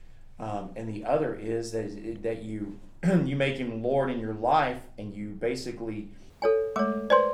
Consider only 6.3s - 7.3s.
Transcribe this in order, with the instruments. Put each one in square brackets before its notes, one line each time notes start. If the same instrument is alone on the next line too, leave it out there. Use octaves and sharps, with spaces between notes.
[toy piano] A4 C#5 G#5
[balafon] G#3 A3 [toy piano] C#5 D6
[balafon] B4 C5 [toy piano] D5 G#5 C6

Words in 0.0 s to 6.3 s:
um, and the other is that that you you make Him Lord in your life, and you basically